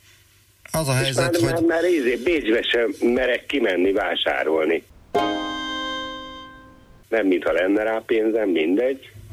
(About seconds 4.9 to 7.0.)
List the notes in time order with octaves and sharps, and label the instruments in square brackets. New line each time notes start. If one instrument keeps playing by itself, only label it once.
[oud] C4 D#4 [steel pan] G#4 F5 [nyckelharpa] C5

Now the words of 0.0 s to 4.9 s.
Az a helyzet, már, hogy... Már, már ízé, Bécsbe sem merek kimenni vásárolni.